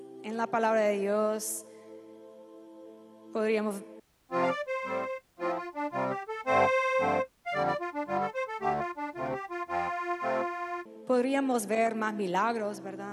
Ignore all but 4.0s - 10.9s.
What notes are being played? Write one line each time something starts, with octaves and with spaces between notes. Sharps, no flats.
C3 F3 C4 F4
F5
D5
C5
A2 G3 C4
A2 F3 C4 F4
F4
D4
C3 G3 C4 F4
G4
A4
G2 D3 A3 C4 C5
G2 D3 F3 A3 C4
F5
F2 D3 G3 D5
D5
F4
D4
G2 D3 G3 F4
A4
C5
A4
D2 D3 A3 G4
F4
D4
D2 C3 A3 C4 F4
G4
F4
F2 F3 C4 F4
C3 A3 C4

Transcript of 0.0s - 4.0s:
en la palabra de Dios, podríamos,